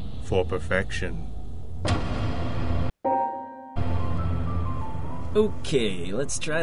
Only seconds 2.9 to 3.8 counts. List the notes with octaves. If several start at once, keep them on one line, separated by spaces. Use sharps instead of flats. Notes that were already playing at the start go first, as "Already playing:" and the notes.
C4 G5 A#5